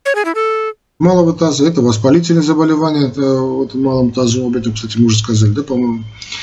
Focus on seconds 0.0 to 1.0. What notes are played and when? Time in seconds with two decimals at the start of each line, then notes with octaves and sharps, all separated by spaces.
0.06 C#5
0.15 G#4
0.25 E4
0.35 A4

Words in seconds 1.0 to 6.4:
малого таза, это воспалительные заболевания, это вот в малом тазу, об этом, кстати, мы уже сказали, да, по-моему.